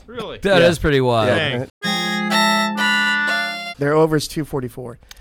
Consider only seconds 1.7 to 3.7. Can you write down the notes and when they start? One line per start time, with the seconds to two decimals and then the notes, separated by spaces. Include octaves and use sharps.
1.83 F3 G#3 G#4 G5 G#6 A#6
2.30 E5 A5 A#6
2.77 D4 B5 D#6 F6
3.27 C#5 F5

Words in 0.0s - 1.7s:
Really? That is Yeah. pretty wild. Dang.